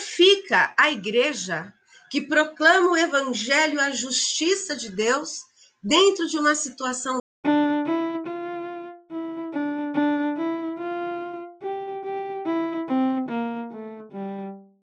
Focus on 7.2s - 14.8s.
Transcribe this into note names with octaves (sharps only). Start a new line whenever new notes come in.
D4
E4
F4
E4
D4
D4
E4
F4
G4
G4
E4
C4
A#3
A3
G3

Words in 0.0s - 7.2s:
fica a igreja que proclama o evangelho, a justiça de Deus, dentro de uma situação